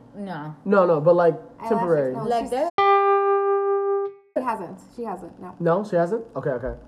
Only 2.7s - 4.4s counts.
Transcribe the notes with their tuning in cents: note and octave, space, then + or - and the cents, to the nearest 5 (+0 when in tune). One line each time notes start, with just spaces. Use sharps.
G4 +25